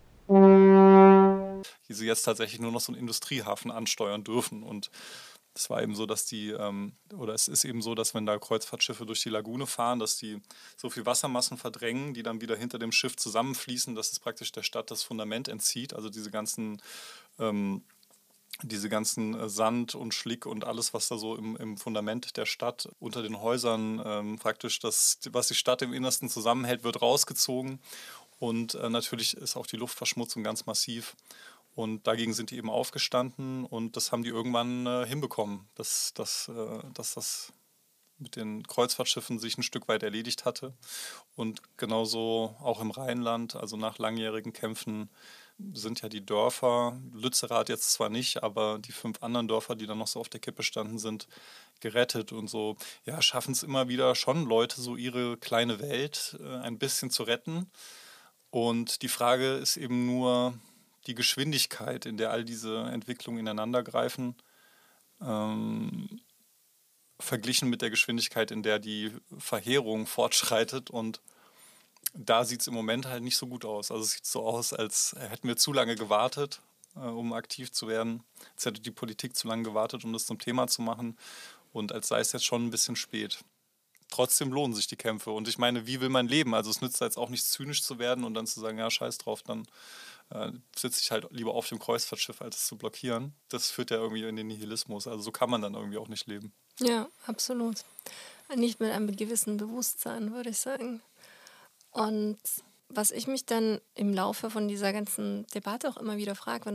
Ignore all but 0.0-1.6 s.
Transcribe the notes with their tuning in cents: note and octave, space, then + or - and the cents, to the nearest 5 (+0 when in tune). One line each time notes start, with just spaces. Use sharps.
G3 -25